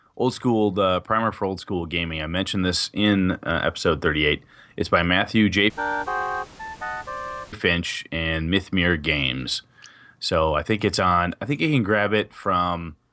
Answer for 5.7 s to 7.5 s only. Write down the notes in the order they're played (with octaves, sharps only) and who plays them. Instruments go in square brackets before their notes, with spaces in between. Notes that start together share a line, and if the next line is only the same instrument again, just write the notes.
[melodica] D4 A#4 G5
F#4 G#4 C5 G5
A5
D#5 F#5 A5
C5 D5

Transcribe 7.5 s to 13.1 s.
Finch and Mythmere Games. So I think it's on, I think you can grab it from